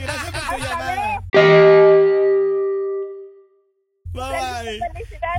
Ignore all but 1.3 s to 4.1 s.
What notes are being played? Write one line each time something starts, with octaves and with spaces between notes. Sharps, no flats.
G4 D#5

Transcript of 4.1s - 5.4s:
Bye bye. Felicidades.